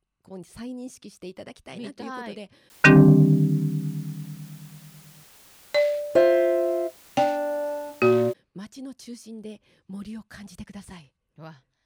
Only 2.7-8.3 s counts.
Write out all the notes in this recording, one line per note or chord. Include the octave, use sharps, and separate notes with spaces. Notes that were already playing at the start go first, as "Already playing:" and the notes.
D3 D#3 G3 C4 D4 G4
D5
F4 C5 E5
D4 G5
A#2 F#4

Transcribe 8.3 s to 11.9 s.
街の中心で森を感じてください。うわ